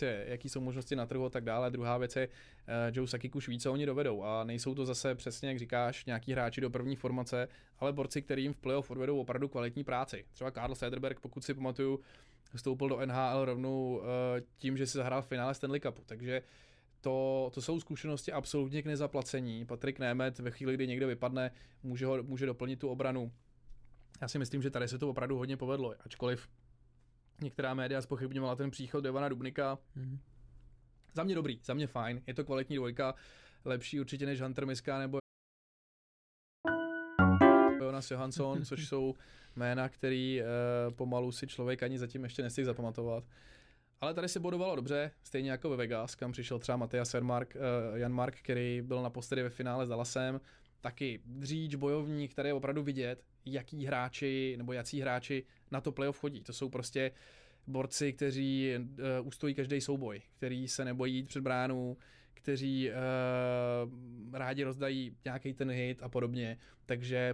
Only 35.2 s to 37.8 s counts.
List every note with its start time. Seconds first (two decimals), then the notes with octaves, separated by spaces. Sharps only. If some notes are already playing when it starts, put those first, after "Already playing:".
36.65 E4 F#6
37.19 F#2 C#6 F6
37.41 C#4 E4 F4 G4 G6 B6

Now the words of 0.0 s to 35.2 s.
je, jaký jsou možnosti na trhu a tak dále, druhá věc je, uh, Joe Sakik už ví, co oni dovedou a nejsou to zase přesně, jak říkáš, nějaký hráči do první formace, ale borci, který jim v playoff odvedou opravdu kvalitní práci. Třeba Karl Sederberg, pokud si pamatuju, vstoupil do NHL rovnou uh, tím, že si zahrál v finále Stanley Cupu, takže uh, to, to jsou zkušenosti absolutně k nezaplacení. Patrik Német ve chvíli, kdy někdo vypadne, může, ho, může doplnit tu obranu. Já si myslím, že tady se to opravdu hodně povedlo, ačkoliv některá média spochybňovala ten příchod Devana Dubnika. Mm-hmm. Za mě dobrý, za mě fajn, je to kvalitní dvojka, lepší určitě než Hunter Miska nebo